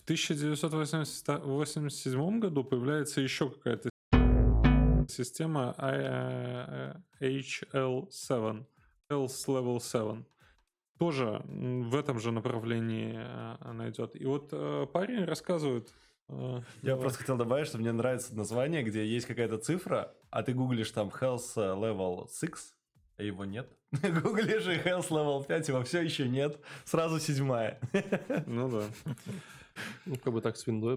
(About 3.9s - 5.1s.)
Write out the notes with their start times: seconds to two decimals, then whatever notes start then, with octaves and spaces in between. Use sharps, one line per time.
4.12 E1 A1 B3
4.64 D3 B3